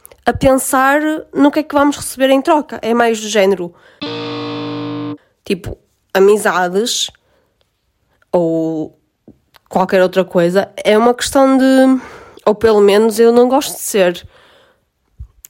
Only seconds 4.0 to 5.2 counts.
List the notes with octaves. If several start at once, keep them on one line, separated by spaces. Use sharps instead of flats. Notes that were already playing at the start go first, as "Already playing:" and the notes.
D4 A#4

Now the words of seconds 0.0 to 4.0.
a pensar no que é que vamos receber em troca. É mais do género,